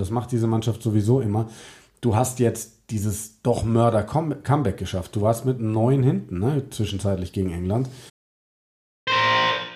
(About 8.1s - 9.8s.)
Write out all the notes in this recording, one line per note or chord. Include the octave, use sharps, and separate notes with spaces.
A#4 C5